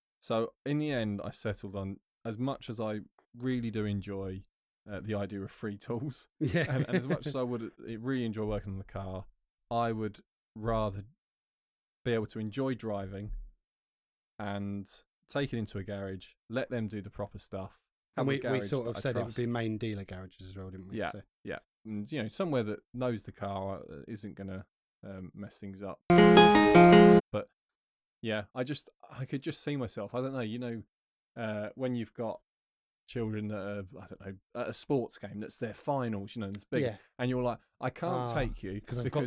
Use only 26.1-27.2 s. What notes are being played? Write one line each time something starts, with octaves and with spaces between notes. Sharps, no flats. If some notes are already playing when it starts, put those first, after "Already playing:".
Already playing: F3
G#3
G#4
D#4
F3
G#3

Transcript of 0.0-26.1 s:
So in the end, I settled on as much as I really do enjoy uh, the idea of free tools, Yeah, and, and as much as I would uh, really enjoy working on the car, I would rather be able to enjoy driving and take it into a garage, let them do the proper stuff. and we, we sort of said it would be main dealer garages as well, didn't we? Yeah. So, and you know somewhere that knows the car uh, isn't going to um, mess things up.